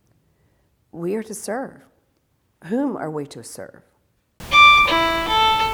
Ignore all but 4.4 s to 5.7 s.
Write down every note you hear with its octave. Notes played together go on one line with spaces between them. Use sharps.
D6
E4
A4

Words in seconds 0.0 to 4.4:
We are to serve. Whom are we to serve?